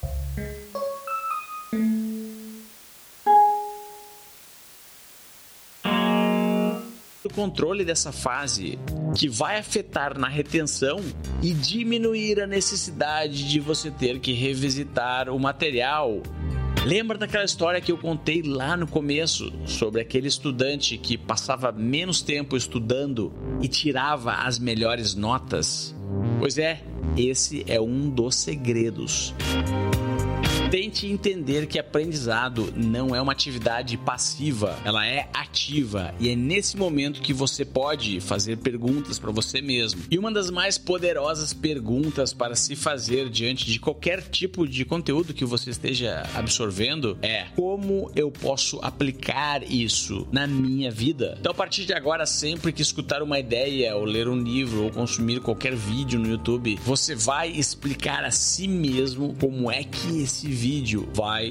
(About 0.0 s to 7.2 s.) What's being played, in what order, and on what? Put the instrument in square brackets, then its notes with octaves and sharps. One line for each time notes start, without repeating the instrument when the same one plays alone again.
[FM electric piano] C#2
G#3
C#5
E6
D#6
A3
[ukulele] G#4
[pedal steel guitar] F#3 G#3 A#3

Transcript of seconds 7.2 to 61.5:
o controle dessa fase, que vai afetar na retenção e diminuir a necessidade de você ter que revisitar o material. Lembra daquela história que eu contei lá no começo sobre aquele estudante que passava menos tempo estudando e tirava as melhores notas? Pois é, esse é um dos segredos. Tente entender que aprendizado não é uma atividade passiva, ela é ativa e é nesse momento que você pode fazer perguntas para você mesmo. E uma das mais poderosas perguntas para se fazer diante de qualquer tipo de conteúdo que você esteja absorvendo é: como eu posso aplicar isso na minha vida? Então, a partir de agora, sempre que escutar uma ideia, ou ler um livro, ou consumir qualquer vídeo no YouTube, você vai explicar a si mesmo como é que esse vídeo vídeo vai